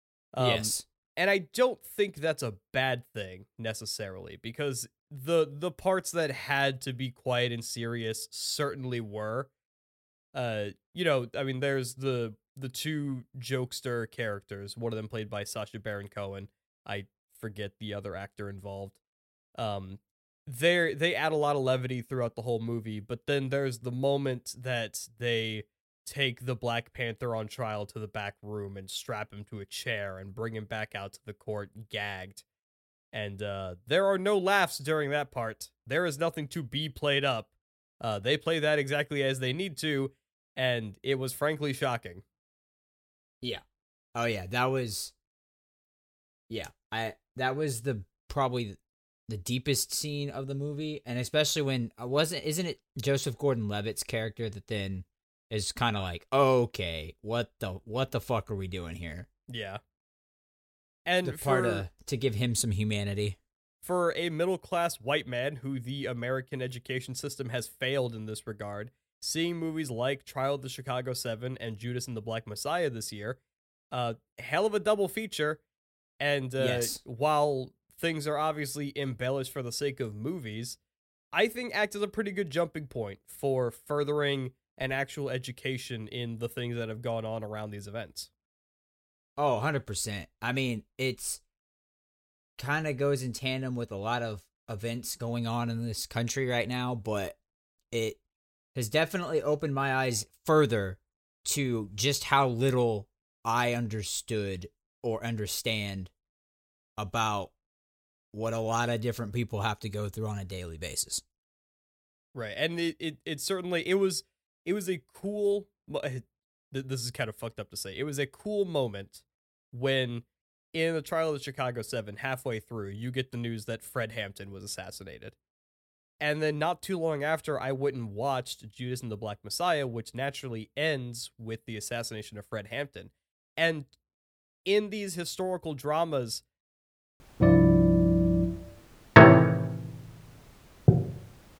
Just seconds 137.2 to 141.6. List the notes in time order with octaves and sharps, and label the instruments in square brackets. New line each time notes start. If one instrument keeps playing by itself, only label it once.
[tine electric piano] C2 G2 F3 E4 D5
[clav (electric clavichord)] A2 C3 D#3 E3 C#5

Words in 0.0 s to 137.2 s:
Um, yes. and I don't think that's a bad thing necessarily because the the parts that had to be quiet and serious certainly were. Uh, you know, I mean, there's the the two jokester characters. One of them played by Sacha Baron Cohen. I forget the other actor involved. Um, they they add a lot of levity throughout the whole movie, but then there's the moment that they take the Black Panther on trial to the back room and strap him to a chair and bring him back out to the court gagged. And uh, there are no laughs during that part. There is nothing to be played up. Uh, they play that exactly as they need to, and it was frankly shocking. Yeah. Oh yeah, that was. Yeah, I that was the probably the deepest scene of the movie, and especially when I wasn't isn't it Joseph Gordon-Levitt's character that then is kind of like, okay, what the what the fuck are we doing here? Yeah. And The part for, uh, to give him some humanity. for a middle class white man who the American education system has failed in this regard, seeing movies like Trial of the Chicago Seven and Judas and the Black Messiah this year, uh, hell of a double feature. And uh, Yes. while things are obviously embellished for the sake of movies, I think act as a pretty good jumping point for furthering an actual education in the things that have gone on around these events. Oh, 100%. I mean, it's kind of goes in tandem with a lot of events going on in this country right now, but it has definitely opened my eyes further to just how little I understood or understand about what a lot of different people have to go through on a daily basis. Right. And it, it, it certainly it was it was a cool this is kind of fucked up to say. It was a cool moment when in the trial of the Chicago 7 halfway through you get the news that Fred Hampton was assassinated. And then not too long after I went and watched Judas and the Black Messiah which naturally ends with the assassination of Fred Hampton. And in these historical dramas